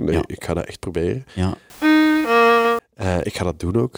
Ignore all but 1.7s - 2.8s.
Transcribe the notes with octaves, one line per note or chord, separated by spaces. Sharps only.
D#4
A#3